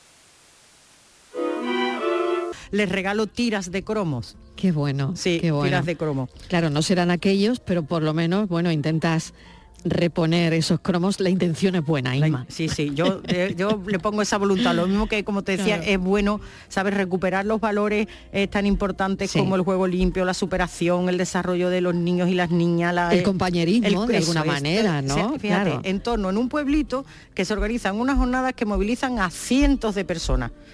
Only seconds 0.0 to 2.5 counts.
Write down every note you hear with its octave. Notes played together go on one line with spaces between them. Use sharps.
C#4 D#4 F4 G#4 B4
B3 F4 F#4 G5 B5
F4 F#4 A4 D5 E5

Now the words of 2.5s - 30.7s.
les regalo tiras de cromos. Qué bueno, Sí, qué bueno. tiras de cromo. Claro, no serán aquellos, pero por lo menos, bueno, intentas reponer esos cromos. La intención es buena, Inma. Sí, sí, yo, eh, yo le pongo esa voluntad. Lo mismo que, como te decía, Claro. es bueno, ¿sabes? Recuperar los valores eh, tan importantes Sí. como el juego limpio, la superación, el desarrollo de los niños y las niñas. la- El eh, compañerismo, de alguna es. manera, ¿no? O sea, fíjate, Claro. en torno, en un pueblito, que se organizan unas jornadas que movilizan a cientos de personas.